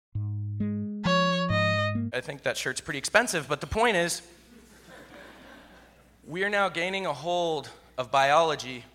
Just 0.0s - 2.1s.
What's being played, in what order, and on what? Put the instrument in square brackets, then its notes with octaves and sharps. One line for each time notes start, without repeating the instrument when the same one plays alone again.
[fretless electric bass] G#2
G#3
[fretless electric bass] F3 [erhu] C#5
[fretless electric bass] G#2 [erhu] D#5
[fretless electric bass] A#3